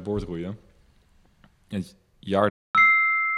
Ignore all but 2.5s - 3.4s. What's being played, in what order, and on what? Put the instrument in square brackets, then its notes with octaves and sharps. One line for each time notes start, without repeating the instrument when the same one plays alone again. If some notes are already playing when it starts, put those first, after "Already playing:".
[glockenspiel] E6 C7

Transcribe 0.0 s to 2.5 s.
boordroeien. En het jaar